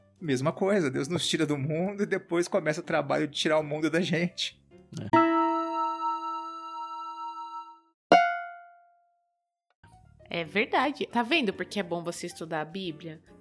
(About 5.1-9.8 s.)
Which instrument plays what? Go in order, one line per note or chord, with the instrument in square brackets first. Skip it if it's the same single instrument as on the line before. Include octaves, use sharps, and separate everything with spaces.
[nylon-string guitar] E4 [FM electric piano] A#5 E6
[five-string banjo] F5 F#5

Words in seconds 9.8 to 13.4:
É verdade. Tá vendo porque é bom você estudar a Bíblia?